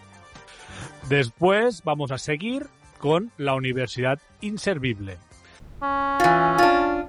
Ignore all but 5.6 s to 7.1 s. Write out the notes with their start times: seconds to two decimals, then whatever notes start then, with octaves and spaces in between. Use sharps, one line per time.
5.83 C#4
6.20 E3 F4
6.58 D4 F4